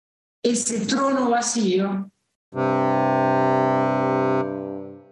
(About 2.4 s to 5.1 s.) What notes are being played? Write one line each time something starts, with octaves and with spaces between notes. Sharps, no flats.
G2 C3